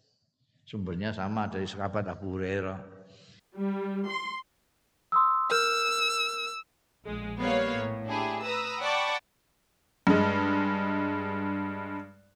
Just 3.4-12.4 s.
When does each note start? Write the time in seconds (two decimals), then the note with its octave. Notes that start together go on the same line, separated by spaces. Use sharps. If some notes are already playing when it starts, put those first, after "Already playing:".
3.57 G3
4.07 C6
5.12 C6 D#6 E6
5.51 A#4 E6 F6 G6
7.05 A#1 G#3
7.38 G3 A#3 B3 C#5 F5
7.74 A2
8.06 D4 E4 G4 G#4
8.43 B4 A#5 D#6 E6
8.80 D5 F#5 G5 A5 B5 C#6
10.07 G2 G#3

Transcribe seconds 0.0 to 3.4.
Sumbernya sama dari sahabat Abu Hurairah.